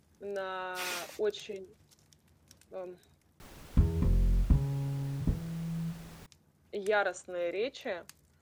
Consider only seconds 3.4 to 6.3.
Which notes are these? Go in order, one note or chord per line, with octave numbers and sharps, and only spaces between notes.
E2
F1
C#3
E3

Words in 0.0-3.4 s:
на очень э,